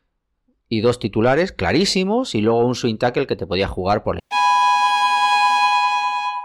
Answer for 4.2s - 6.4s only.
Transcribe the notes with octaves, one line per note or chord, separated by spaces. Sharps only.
G#5 B5